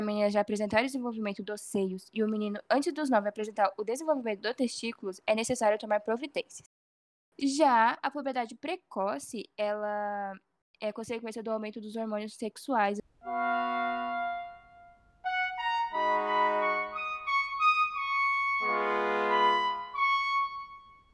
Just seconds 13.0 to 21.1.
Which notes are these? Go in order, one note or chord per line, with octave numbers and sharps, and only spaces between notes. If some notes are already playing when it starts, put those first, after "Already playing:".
B3 F#4 F5
F#5
A#5
G#3 D#4 F#4 B5
B5
C#6
D#6
C#6
D#6
C#6
G#3 B3 F4
B5
C#6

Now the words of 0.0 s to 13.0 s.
a menina já apresentar o desenvolvimento dos seios e o menino antes dos 9 apresentar o desenvolvimento dos testículos, é necessário tomar providências. Já a puberdade precoce, ela é consequência do aumento dos hormônios sexuais